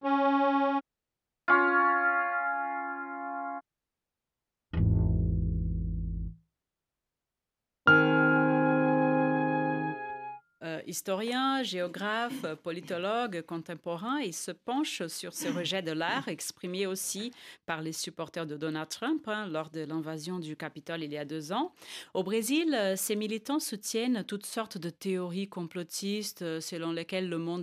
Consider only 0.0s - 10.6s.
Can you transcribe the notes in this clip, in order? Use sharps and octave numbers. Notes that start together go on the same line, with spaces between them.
C#4
C#4 F4
G#1 E2
C3 D#3 C4 G#4 G#5 F6